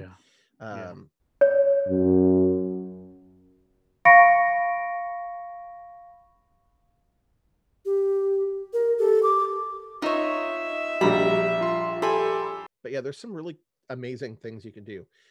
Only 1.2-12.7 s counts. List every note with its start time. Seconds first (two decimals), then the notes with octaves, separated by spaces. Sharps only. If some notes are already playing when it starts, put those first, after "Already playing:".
1.41 C#5
1.89 F#2
4.05 F5 B5 C#6 A#6 C#7 D7
7.85 G4
8.73 A#4
8.99 G4 A4
9.23 D6
10.02 D#4 F4 C#5 D#5 E5
11.01 A#1 G3 A#5 B5
11.61 F4 C6
12.02 G4 A4 G#5 B5 C6